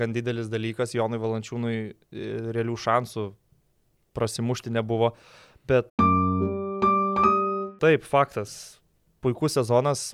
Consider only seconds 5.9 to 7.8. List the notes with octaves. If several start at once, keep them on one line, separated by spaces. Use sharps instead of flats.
F#2 D6
G3
G3 D6
D6
G3 D#6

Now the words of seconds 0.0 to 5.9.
gan didelis dalykas, Jonui Valančiūnui realių šansų prasimušti nebuvo. Uh, Bet